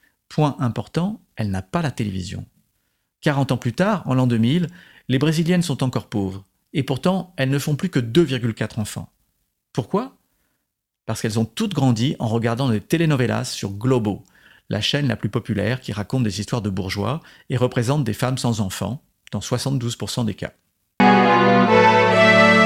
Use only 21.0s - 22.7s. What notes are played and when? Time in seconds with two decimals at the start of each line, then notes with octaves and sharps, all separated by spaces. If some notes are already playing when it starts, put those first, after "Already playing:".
Already playing: B2 G3 B3 F#4 G#4
21.25 F4
21.68 A2 F#3 A3 A4 B4
22.12 D5 E5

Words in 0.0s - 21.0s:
Point important, elle n'a pas la télévision. 40 ans plus tard, en l'an 2000, les Brésiliennes sont encore pauvres, et pourtant elles ne font plus que 2,4 enfants. Pourquoi? Parce qu'elles ont toutes grandi en regardant des telenovelas sur Globo, la chaîne la plus populaire qui raconte des histoires de bourgeois et représente des femmes sans enfants, dans 72% des cas.